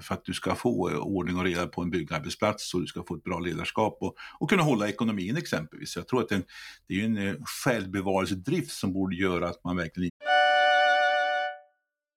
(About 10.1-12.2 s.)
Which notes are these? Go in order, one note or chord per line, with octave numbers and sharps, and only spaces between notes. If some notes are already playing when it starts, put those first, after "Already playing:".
D5 F#5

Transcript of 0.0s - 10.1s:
för att du ska få ordning och reda på en byggarbetsplats och du ska få ett bra ledarskap och, och kunna hålla ekonomin exempelvis. Jag tror att det, det är en eh, självbevarelsedrift som borde göra att man verkligen